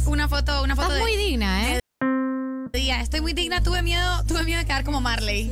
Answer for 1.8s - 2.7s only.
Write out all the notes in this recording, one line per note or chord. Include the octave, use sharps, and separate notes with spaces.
C4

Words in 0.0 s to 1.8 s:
Una foto, una foto Estás de, muy digna, de ¿eh?